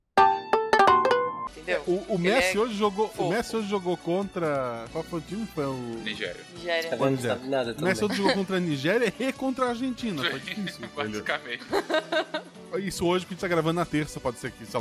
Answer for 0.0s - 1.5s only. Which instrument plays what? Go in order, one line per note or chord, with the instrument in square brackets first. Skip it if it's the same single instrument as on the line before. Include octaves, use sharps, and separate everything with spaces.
[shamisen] G4 [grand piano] A5
[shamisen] A4
A4
G4
[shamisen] F#4 [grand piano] C6
[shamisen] C5
B4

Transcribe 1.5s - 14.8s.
entendeu? O, o Ele Messi é hoje jogou. fofo. O Messi hoje jogou contra. Qual foi o time? Foi o. Nigéria. Nigéria. Tá vendo? Não sabe nada O Messi hoje jogou contra a Nigéria e contra a Argentina. Foi difícil. Basicamente. Isso hoje, porque a gente tá gravando na terça, pode ser que, sei